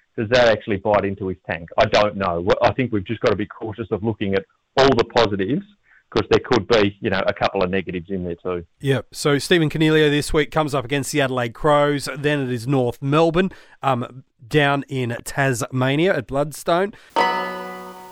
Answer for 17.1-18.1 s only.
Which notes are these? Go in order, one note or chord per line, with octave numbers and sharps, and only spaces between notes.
F#3 B3 B5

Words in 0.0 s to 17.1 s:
Does that actually bite into his tank? I don't know. I think we've just got to be cautious of looking at all the positives because there could be, you know, a couple of negatives in there too. Yep. So Stephen Coniglio this week comes up against the Adelaide Crows. Then it is North Melbourne. Um, down in Tasmania at Blundstone.